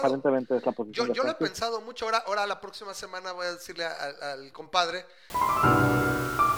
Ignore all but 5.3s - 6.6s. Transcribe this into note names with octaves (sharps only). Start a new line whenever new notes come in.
B5
C6
D6
E6
C2 B2 B3 D4 F6
D6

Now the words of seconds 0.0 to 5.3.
aparentemente es la Yo, posición de yo lo he pensado mucho. Ahora, ahora la próxima semana voy a decirle a- al compadre,